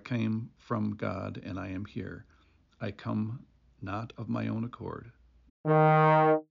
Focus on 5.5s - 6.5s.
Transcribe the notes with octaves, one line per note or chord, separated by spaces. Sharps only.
D#3